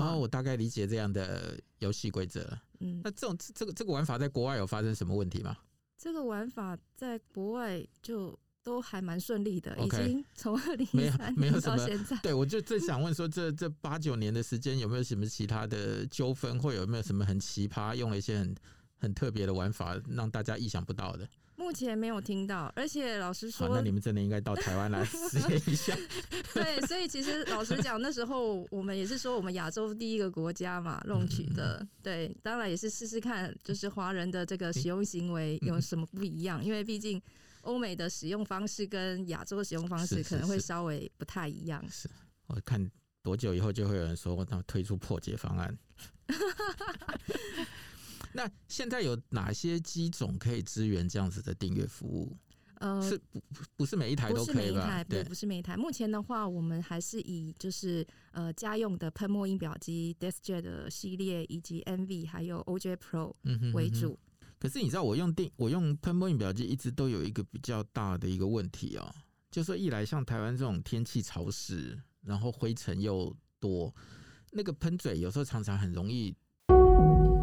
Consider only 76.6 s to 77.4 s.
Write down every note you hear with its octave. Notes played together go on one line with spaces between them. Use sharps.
B1 F#4
F#1
D#3
G#1